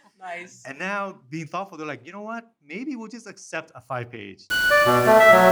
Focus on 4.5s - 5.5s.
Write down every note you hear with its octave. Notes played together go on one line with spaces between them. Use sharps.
F#6
D5
B2
A3
E5
F#3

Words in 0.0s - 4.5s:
nice. And now being thoughtful, they're like, you know what? Maybe we'll just accept a five page.